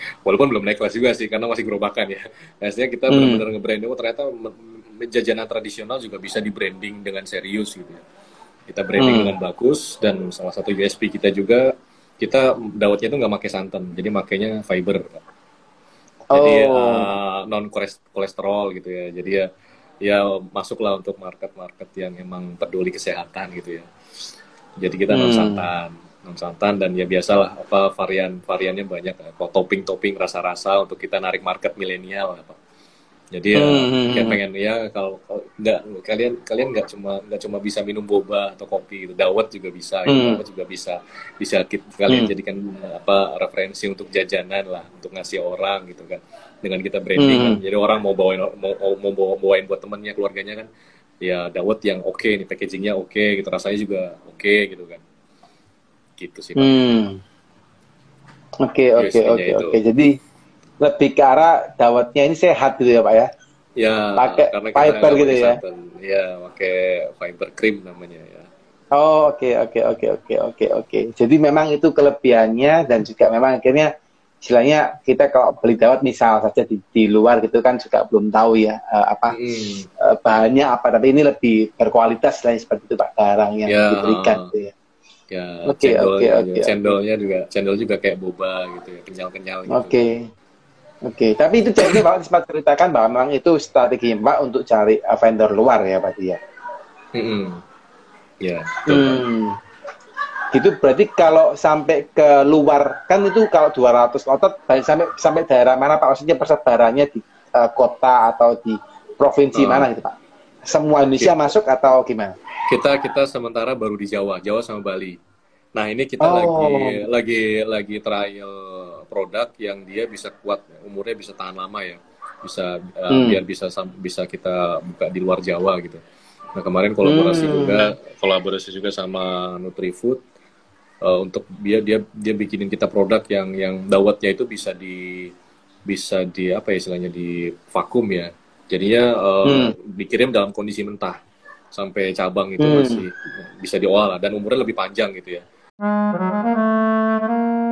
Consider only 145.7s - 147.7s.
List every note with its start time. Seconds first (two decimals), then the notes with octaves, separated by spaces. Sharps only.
145.82 G#3
146.13 F3
146.18 F#3
146.31 G#3
146.43 A#3
146.55 A3
147.20 A3
147.28 A#3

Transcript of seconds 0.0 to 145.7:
Walaupun belum naik kelas juga sih karena masih gerobakan ya. Biasanya kita Hmm. benar-benar nge-branding oh ternyata jajanan tradisional juga bisa di-branding dengan serius gitu ya. Kita branding Hmm. dengan bagus dan salah satu USP kita juga kita dawetnya itu nggak pakai santan, jadi makainya fiber. Jadi Oh. uh, non kolesterol gitu ya. Jadi ya ya masuklah untuk market-market yang emang peduli kesehatan gitu ya. Jadi kita non Hmm. santan, non santan dan ya biasalah apa varian variannya banyak apa topping-topping rasa-rasa untuk kita narik market milenial apa. Jadi ya Hmm. kayak pengen ya kalau kalau nggak kalian kalian nggak cuma nggak cuma bisa minum boba atau kopi gitu. Dawet juga bisa, gitu. Hmm. dawet juga bisa bisa kit- kalian Hmm. jadikan apa referensi untuk jajanan lah untuk ngasih orang gitu kan dengan kita branding Hmm. kan. Jadi orang mau bawain mau mau bawa, bawain buat temennya keluarganya kan ya dawet yang oke nih packagingnya oke gitu rasanya juga oke gitu kan gitu sih. Hmm. Oke oke oke oke. Jadi lebih ke arah dawetnya ini sehat gitu ya pak ya? ya Pakai fiber gitu ya? santan. ya pakai fiber cream namanya ya Oh oke oke oke oke oke oke. Jadi memang itu kelebihannya dan juga memang akhirnya istilahnya kita kalau beli dawet misal saja di, di luar gitu kan juga belum tahu ya eh, apa Hmm. eh, bahannya apa tapi ini lebih berkualitas lah seperti itu pak barang yang Ya. diberikan gitu ya. ya Oke, cendolnya oke, oke, cendolnya juga cendol juga kayak boba gitu ya kenyal-kenyal gitu Oke. Oke, tapi itu jadi Pak sempat ceritakan bahwa memang itu strategi Pak untuk cari uh, vendor luar ya Pak ya. Mm-mm. ya Pak. Hmm. Itu berarti kalau sampai ke luar kan itu kalau 200 otot sampai sampai daerah mana Pak? Maksudnya persebarannya di uh, kota atau di provinsi Oh. mana gitu Pak? Semua Indonesia masuk atau gimana? kita kita sementara baru di Jawa Jawa sama Bali nah ini kita Oh. lagi lagi lagi trial produk yang dia bisa kuat umurnya bisa tahan lama ya bisa uh, Hmm. biar bisa bisa kita buka di luar Jawa gitu nah kemarin kolaborasi Hmm. juga kolaborasi juga sama Nutrifood uh, untuk dia dia dia bikinin kita produk yang yang dawetnya itu bisa di bisa di apa ya istilahnya di vakum ya. Jadinya uh, Hmm. dikirim dalam kondisi mentah. Sampai cabang itu Hmm. masih bisa diolah lah. Dan umurnya lebih panjang gitu ya.